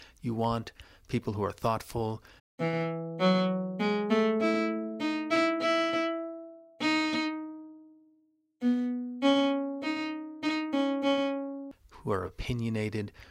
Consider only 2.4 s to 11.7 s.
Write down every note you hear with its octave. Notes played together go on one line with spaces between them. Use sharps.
E3
F#3
G#3
A3
E4
D#4
E4
E4
D#4
B3
C#4
D#4
D#4
C#4
C#4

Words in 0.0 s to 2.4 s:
You want people who are thoughtful,